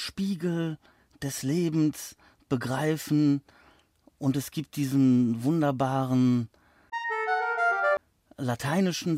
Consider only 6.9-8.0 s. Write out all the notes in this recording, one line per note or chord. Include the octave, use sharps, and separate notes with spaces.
A#5
A4
F#5
A#4
F5
G4
D5